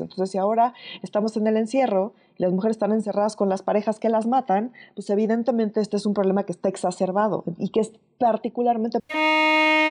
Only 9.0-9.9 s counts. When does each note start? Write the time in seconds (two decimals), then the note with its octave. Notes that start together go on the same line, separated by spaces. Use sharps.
9.13 D#4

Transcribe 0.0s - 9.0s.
Entonces, si ahora estamos en el encierro las mujeres están encerradas con las parejas que las matan, pues evidentemente este es un problema que está exacerbado y que es particularmente